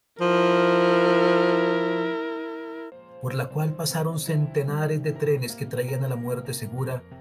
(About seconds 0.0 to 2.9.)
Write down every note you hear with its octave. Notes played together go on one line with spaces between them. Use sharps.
F3 E4 A#4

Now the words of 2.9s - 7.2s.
por la cual pasaron centenares de trenes que traían a la muerte segura